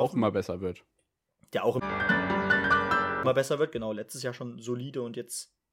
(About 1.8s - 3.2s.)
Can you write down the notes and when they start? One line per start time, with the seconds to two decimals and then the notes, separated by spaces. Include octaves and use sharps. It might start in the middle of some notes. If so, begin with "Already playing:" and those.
Already playing: D2 G3 D6
1.89 G1
2.00 G6
2.09 F#2 F#6 A6
2.30 G3
2.50 F#1 F#6 A6
2.64 G6
2.71 F#1 D6 F#6
2.91 F#1 E6 G6